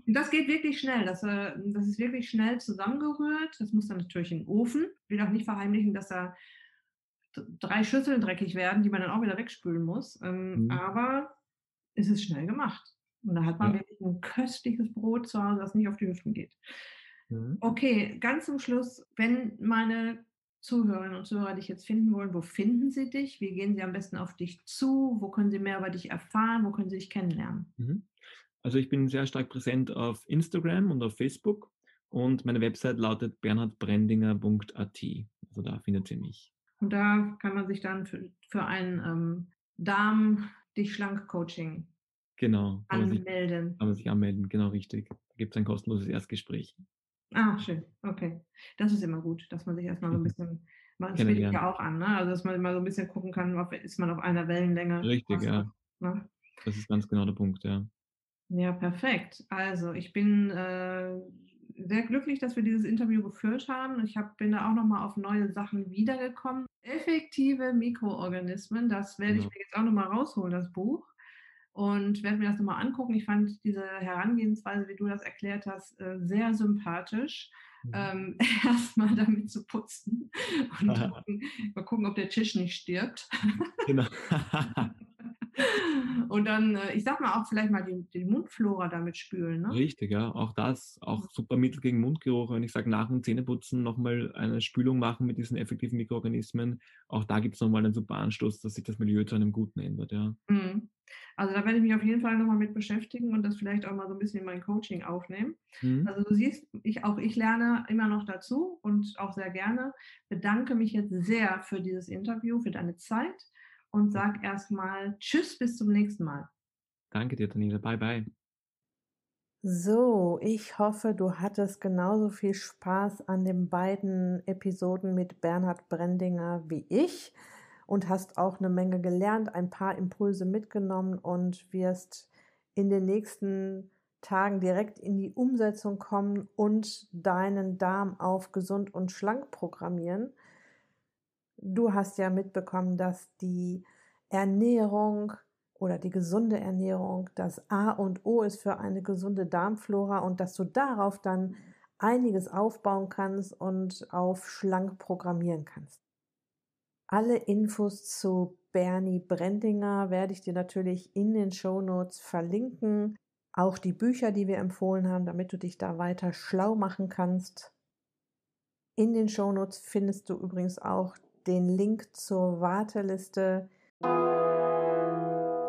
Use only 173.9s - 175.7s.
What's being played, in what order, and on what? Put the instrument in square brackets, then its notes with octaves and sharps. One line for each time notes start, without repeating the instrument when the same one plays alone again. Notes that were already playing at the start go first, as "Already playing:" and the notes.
[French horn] E3 [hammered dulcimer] B3 F4 G#4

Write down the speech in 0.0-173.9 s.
Das geht wirklich schnell. Das, das ist wirklich schnell zusammengerührt. Das muss dann natürlich in den Ofen. Ich will auch nicht verheimlichen, dass da drei Schüsseln dreckig werden, die man dann auch wieder wegspülen muss. Ähm, mhm. Aber es ist schnell gemacht. Und da hat man ja. wirklich ein köstliches Brot zu Hause, das nicht auf die Hüften geht. Mhm. Okay, ganz zum Schluss, wenn meine Zuhörerinnen und Zuhörer dich jetzt finden wollen, wo finden sie dich? Wie gehen sie am besten auf dich zu? Wo können sie mehr über dich erfahren? Wo können sie dich kennenlernen? Mhm. Also ich bin sehr stark präsent auf Instagram und auf Facebook und meine Website lautet bernhardbrendinger.at. Also da findet ihr mich. Und da kann man sich dann für, für ein ähm, Darm dich schlank Coaching genau, kann anmelden. Man sich, kann man sich anmelden, genau richtig. Da gibt es ein kostenloses Erstgespräch. Ah, schön. Okay. Das ist immer gut, dass man sich erstmal so ein bisschen, man spielt ja auch an, ne? Also dass man mal so ein bisschen gucken kann, ob, ist man auf einer Wellenlänge. Richtig, ja. Ne? Das ist ganz genau der Punkt, ja. Ja, perfekt. Also ich bin äh, sehr glücklich, dass wir dieses Interview geführt haben. Ich hab, bin da auch nochmal auf neue Sachen wiedergekommen. Effektive Mikroorganismen, das werde ja. ich mir jetzt auch nochmal rausholen, das Buch und werde mir das nochmal angucken. Ich fand diese Herangehensweise, wie du das erklärt hast, äh, sehr sympathisch. Mhm. Ähm, erstmal damit zu putzen und gucken, mal gucken, ob der Tisch nicht stirbt. Genau. und dann, äh, ich sag mal auch vielleicht mal die, die Mundflora damit spülen. Ne? Richtig, ja. Auch das, auch super Mittel gegen Mundgeruch. Wenn ich sage, nach dem Zähneputzen nochmal eine Spülung machen mit diesen effektiven Mikroorganismen, auch da gibt es nochmal einen super Anstoß, dass sich das Milieu zu einem Guten ändert, ja. Mhm. Also da werde ich mich auf jeden Fall nochmal mit beschäftigen und das vielleicht auch mal so ein bisschen in mein Coaching aufnehmen. Mhm. Also du siehst, ich, auch ich lerne immer noch dazu und auch sehr gerne. Bedanke mich jetzt sehr für dieses Interview, für deine Zeit und sag erstmal Tschüss, bis zum nächsten Mal. Danke dir, Daniela. Bye, bye. So, ich hoffe, du hattest genauso viel Spaß an den beiden Episoden mit Bernhard Brendinger wie ich und hast auch eine Menge gelernt, ein paar Impulse mitgenommen und wirst in den nächsten Tagen direkt in die Umsetzung kommen und deinen Darm auf gesund und schlank programmieren. Du hast ja mitbekommen, dass die Ernährung oder die gesunde Ernährung das A und O ist für eine gesunde Darmflora und dass du darauf dann einiges aufbauen kannst und auf schlank programmieren kannst. Alle Infos zu Bernie Brendinger werde ich dir natürlich in den Show Notes verlinken. Auch die Bücher, die wir empfohlen haben, damit du dich da weiter schlau machen kannst. In den Show Notes findest du übrigens auch den Link zur Warteliste.